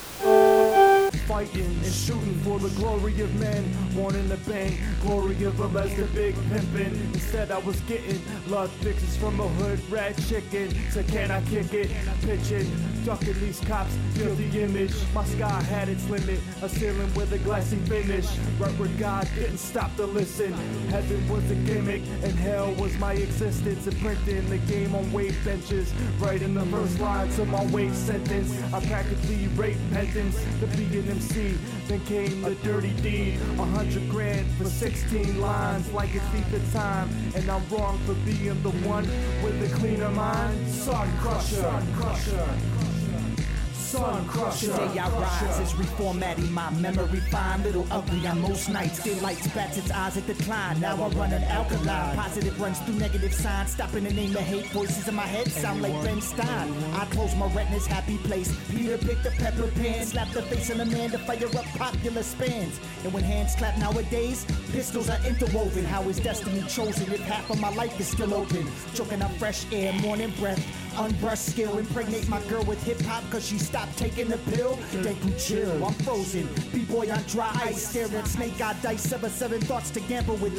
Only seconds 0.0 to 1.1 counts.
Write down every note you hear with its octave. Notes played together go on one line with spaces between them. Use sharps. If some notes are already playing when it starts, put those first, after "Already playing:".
A3 G4
G4 G5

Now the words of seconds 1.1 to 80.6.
Fighting and shooting for the glory of men, wanting to bang, glory of as the big pimpin'. Instead, I was getting love fixes from a hood rat chicken. So can I kick it? Pitching, ducking these cops, the image. My sky had its limit, a ceiling with a glassy finish. Right where God didn't stop to listen. Heaven was a gimmick, and hell was my existence. Imprinting the game on weight benches, right in the first lines of my weight sentence. I practically raped pendants to be an MC. Then came the dirty deed, a hundred grand for 16 lines, like it's thief of time. And I'm wrong for being the one with the cleaner mind. Sun crusher, sun crusher. Sun crusher. Today I rise is reformatting my memory fine. Little ugly on most nights. Daylight bats its eyes at the decline. Now I'm running alkaline. Positive runs through negative signs. Stopping the name of hate. Voices in my head sound like Ben Stein. I close my retina's happy place. Peter picked a pepper pan. Slap the face of the man to fire up popular spans. And when hands clap nowadays, pistols are interwoven. How is destiny chosen if half of my life is still open? Choking up fresh air, morning breath. Unbrushed skill, impregnate my girl with hip hop cause she stopped taking the pill. You chill, I'm frozen. B-boy on dry ice, stare at snake eye dice, seven seven thoughts to gamble with